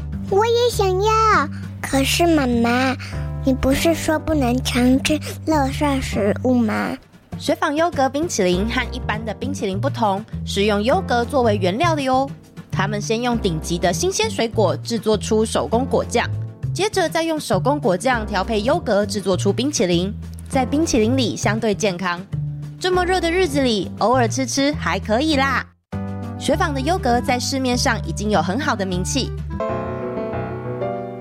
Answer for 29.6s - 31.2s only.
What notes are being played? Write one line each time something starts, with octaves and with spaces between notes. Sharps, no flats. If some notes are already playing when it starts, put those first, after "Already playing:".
Already playing: A3 C5 E5
B1
B1
B2
A3
B1
B1
B2
G3 D5 F5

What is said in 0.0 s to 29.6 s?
我也想要。可是妈妈，你不是说不能常吃垃圾食物吗？雪纺优格冰淇淋和一般的冰淇淋不同，是用优格作为原料的哟。他们先用顶级的新鲜水果制作出手工果酱，接着再用手工果酱调配优格制作出冰淇淋，在冰淇淋里相对健康。这么热的日子里，偶尔吃吃还可以啦。雪纺的优格在市面上已经有很好的名气。